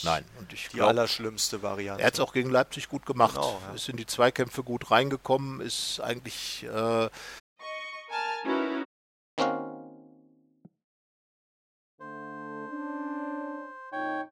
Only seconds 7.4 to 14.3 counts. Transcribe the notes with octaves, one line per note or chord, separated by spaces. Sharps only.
D#5 C#6
A#4 G#5 A5 F6
C#4 D#4 E4 F#4 A#4 B4
D#3 A#3 C4 C#4 F#4 F5
D3 A3 C5
C#4 D4
F2 A#2 D#4 C#5 G5